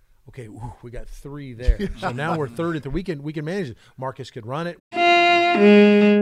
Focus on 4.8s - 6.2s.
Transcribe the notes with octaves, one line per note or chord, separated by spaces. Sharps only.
F4
G#3